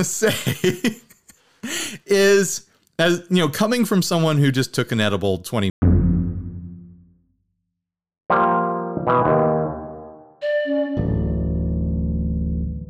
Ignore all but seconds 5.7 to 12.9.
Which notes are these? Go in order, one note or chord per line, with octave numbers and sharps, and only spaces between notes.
G1 F2
F3 G3 A#3
B2 E3
D#2
D5
C#4
D1 A1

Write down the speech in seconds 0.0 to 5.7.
say is, as you know, coming from someone who just took an edible 20